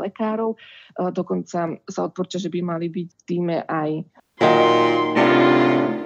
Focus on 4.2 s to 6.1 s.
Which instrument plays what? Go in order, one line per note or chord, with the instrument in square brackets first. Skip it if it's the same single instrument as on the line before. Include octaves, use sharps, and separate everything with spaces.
[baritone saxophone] A#2 [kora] D#3 F#3 [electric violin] C6
[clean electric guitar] A2 D4 G4 [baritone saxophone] C3 [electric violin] F4